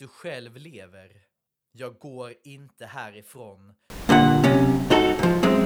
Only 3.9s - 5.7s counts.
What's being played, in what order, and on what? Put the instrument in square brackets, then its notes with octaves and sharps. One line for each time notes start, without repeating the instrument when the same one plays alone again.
[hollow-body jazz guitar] G2 A#2 D3 F#5
B1 C3 C#4
G#2 D#4 F#4 A4
G#2 F3
F#2 G#3 C4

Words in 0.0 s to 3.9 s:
du själv lever, jag går inte härifrån